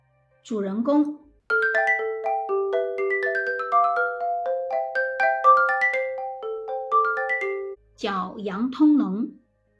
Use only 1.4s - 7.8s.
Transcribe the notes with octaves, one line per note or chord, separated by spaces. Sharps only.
A4 F6
G6
E5 G5 A6
B6
A4
E5 G5
G4
B4 E5
G4 C7
B6
B4 E5 A6
G6
B4 G6
E6
F5 D6
E6
B4 F6
F5
C5
E5 G5
C5 G6
E5 G5 G6
C5 D6
F6
G5 A6
B6
C5 C7
G5
A4
C5 G5
A4 D6
F6
C5 G5 A6
B6
G4 C7